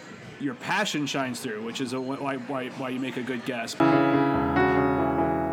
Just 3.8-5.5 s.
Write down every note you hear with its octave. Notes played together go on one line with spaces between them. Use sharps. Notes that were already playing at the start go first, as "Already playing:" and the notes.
Already playing: C#3 E3 E4
C#3
C#3
E1
C#3 F#4
C#3
E3
E3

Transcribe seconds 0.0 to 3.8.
your passion shines through, which is a, why, why why you make a good guest.